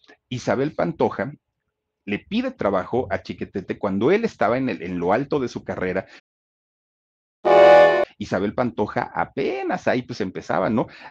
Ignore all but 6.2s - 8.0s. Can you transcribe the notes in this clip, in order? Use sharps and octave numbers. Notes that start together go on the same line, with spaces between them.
E2 G#3 F4 F#4 D5